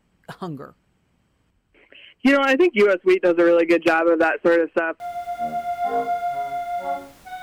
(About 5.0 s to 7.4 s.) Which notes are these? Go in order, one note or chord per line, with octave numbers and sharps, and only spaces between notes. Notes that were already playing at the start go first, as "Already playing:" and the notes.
Already playing: F5
D#2
D#3 G#3 C4
C#3
F#3 C#4
F#5